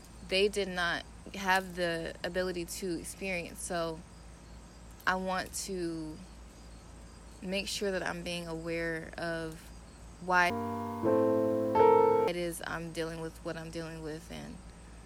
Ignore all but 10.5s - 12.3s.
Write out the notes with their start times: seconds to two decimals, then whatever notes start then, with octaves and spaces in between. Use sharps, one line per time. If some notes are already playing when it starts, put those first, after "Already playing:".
Already playing: G2 A#3
11.03 A2 A3 C4
11.75 A4
11.79 A#4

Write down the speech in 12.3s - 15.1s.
it is I'm dealing with what I'm dealing with and